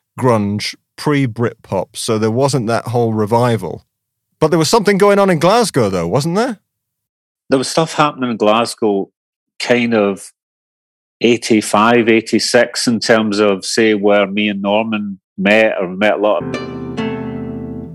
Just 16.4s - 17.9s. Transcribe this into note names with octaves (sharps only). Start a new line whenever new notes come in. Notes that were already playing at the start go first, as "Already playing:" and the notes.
Already playing: E2 C3 A3
D5
E2 C3 A3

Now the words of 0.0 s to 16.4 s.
grunge, pre Britpop. So there wasn't that whole revival. But there was something going on in Glasgow, though, wasn't there? There was stuff happening in Glasgow kind of 85, 86 in terms of, say, where me and Norman met or met a lot